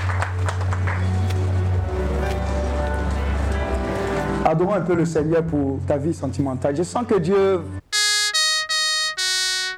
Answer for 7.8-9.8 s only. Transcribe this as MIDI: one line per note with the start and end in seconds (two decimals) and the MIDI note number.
7.93 8.28 68
8.34 8.63 75
8.69 9.11 75
9.18 9.73 66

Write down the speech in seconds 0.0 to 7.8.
Adorons un peu le Seigneur pour ta vie sentimentale. Je sens que Dieu